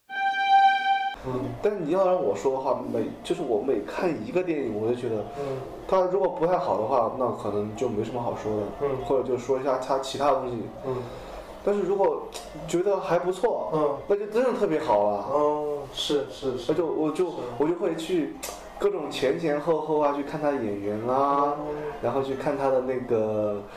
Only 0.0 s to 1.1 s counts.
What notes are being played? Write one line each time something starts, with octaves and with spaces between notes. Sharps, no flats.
G5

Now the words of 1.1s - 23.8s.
嗯。但是你要让我说的话，每就是我每看一个电影，我就觉得，嗯。它如果不太好的话，那可能就没什么好说的，嗯。或者就说一下它其他东西。嗯。但是如果觉得还不错，嗯。那就真的特别好了。嗯，是是是。那是，就我就我就会去各种前前后后啊，去看他演员啊，嗯然后去看他的那个，